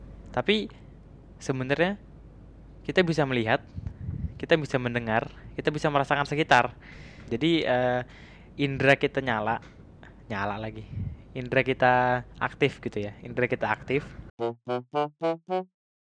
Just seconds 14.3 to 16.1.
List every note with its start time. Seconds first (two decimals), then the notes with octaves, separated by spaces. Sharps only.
14.40 A#2
14.68 B2
14.95 D3
15.23 E3
15.50 F#3